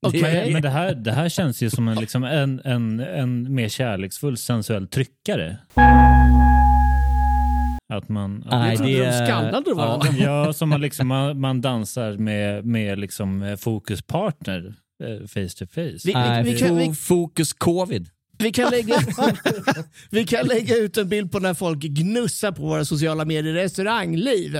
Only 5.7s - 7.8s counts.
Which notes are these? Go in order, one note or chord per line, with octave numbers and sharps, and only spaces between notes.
C2 B3 G#5 G#6